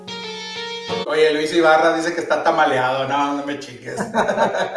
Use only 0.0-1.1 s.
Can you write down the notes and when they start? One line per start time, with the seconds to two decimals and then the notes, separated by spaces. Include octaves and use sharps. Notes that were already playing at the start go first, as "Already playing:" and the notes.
Already playing: F#3 G#4
0.08 A#4
0.24 A4
0.57 A#4
0.89 F#3 A#3 A4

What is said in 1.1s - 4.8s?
Oye, Luis Ibarra dice que está tamaleado. No, no me chiques.